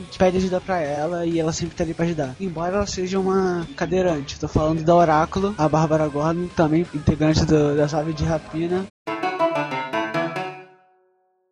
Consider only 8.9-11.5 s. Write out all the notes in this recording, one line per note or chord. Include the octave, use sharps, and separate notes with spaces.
A2 A3
F#3 F#4
E3 E4
D3 D4
C3 C4
A2 A3
E2 E3
F#3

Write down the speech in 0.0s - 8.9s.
pede ajuda pra ela e ela sempre tá ali pra ajudar. Embora ela seja uma cadeirante. Tô falando da Oráculo, a Bárbara Gordon, também integrante do, das aves de rapina.